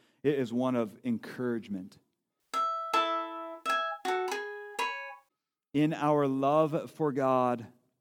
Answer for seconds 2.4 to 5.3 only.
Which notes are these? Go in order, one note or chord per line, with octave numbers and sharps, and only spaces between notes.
E5
E4 A4 E5 A5
E5 G#5
F#4 A4
G#4 B5
C#5 G#5 B5